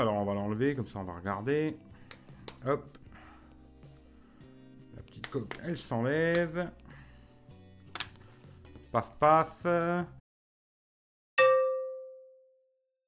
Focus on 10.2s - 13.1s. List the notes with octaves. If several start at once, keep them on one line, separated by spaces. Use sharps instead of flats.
C5 D6 A#6 E7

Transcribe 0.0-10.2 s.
Alors, on va l'enlever. Comme ça, on va regarder. Hop. La petite coque, elle s'enlève. Paf, paf.